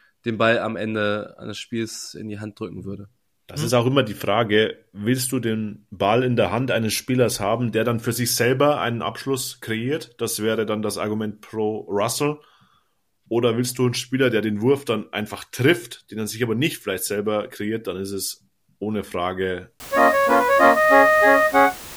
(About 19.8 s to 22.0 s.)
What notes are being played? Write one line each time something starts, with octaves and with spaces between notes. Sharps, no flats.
C#5
A#3 C#4 F4 D#5
C#5
A#3 C#4 F4 B4
B4
C#5
A#3 C#4 F4 D#5
D#5
C#4 G#4
C#4 G#4
C#4 G#4 F#5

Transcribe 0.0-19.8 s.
den Ball am Ende eines Spiels in die Hand drücken würde. Das ist auch immer die Frage, willst du den Ball in der Hand eines Spielers haben, der dann für sich selber einen Abschluss kreiert? Das wäre dann das Argument pro Russell. Oder willst du einen Spieler, der den Wurf dann einfach trifft, den er sich aber nicht vielleicht selber kreiert, dann ist es ohne Frage